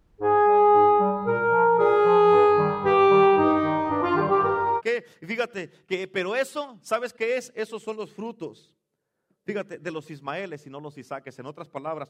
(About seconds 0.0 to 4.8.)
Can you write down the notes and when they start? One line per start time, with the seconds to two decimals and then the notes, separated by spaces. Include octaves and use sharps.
0.20 G#2 G#4
0.46 G3
0.73 G#2
0.99 G3
1.26 A#2 A#4
1.52 F3
1.79 A#2 G#4
2.05 F3
2.32 G2
2.58 D#3 G3
2.84 G2 G4
3.11 D#3 G3
3.37 G2 D#4
3.63 D#3 G3
3.89 G2 D4
4.03 F4
4.16 D#3 G3 G4
4.29 G4
4.42 G2 A#4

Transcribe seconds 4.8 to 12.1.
qué? fíjate que, pero eso, ¿sabes qué es? Esos son los frutos. Fíjate, de los Ismaeles y no los Isaques. En otras palabras,